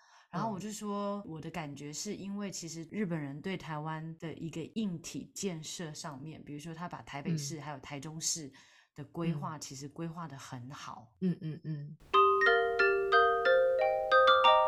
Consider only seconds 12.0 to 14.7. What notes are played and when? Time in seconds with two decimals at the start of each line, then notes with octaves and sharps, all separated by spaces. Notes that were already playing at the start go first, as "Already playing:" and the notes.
12.14 G4 C6 D#6
12.41 A#6
12.46 A#4 F5 F6 A6
12.79 G4 F6 A6
13.12 A#4 F5 D#6 G6
13.45 C5 F6 A6
13.79 D#5 G5
14.12 C5 D#6 G6
14.27 D6 F6
14.44 D#5 G5 A#5 D6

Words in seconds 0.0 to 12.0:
然后我嗯。就说，我的感觉是因为其实日本人对台湾的一个硬体建设上面，比如说他把台北嗯。市还有台中市的规嗯。划，其实规划的很好，嗯嗯嗯。